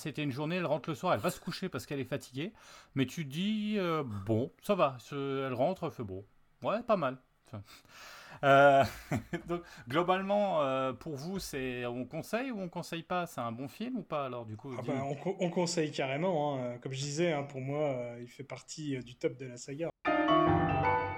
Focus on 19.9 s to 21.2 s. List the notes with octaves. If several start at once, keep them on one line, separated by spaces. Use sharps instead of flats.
D4 D#4 F5 D#6 A6 D7
D#3 F4 E5 C#6 F#7
G1 E2 G5 A6
F#1 G5 E7
B4 A5 C#7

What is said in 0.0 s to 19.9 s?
C'était une journée. Elle rentre le soir. Elle va se coucher parce qu'elle est fatiguée. Mais tu dis bon, ça va. Elle rentre fait bon. Ouais, pas mal. Euh, donc, globalement, euh, pour vous, c'est on conseille ou on conseille pas? C'est un bon film ou pas alors du coup ah ben, on, conseille carrément. Hein. Comme je disais, hein, pour moi, euh, il fait partie du top de la saga.